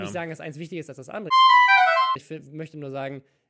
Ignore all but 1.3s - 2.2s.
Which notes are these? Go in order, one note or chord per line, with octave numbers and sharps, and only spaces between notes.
C6
B5
G5
F#5
E5
C6